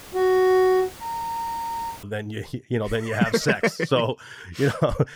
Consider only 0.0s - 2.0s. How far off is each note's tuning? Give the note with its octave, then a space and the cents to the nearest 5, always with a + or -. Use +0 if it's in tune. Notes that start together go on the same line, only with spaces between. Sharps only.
F#4 +10
A#5 -20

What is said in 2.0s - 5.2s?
than you you know than you have sex. So you know